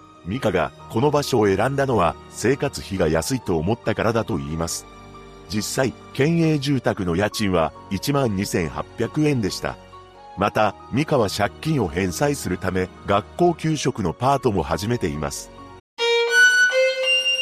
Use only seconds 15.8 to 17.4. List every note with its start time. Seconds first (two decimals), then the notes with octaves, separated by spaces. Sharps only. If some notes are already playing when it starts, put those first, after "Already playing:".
15.99 A#4
16.30 F#6
16.72 C5
17.05 F7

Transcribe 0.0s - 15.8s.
ミカがこの場所を選んだのは生活費が安いと思ったからだと言います。実際、県営住宅の家賃は12,800円でした。また、ミカは借金を返済するため、学校給食のパートも始めています。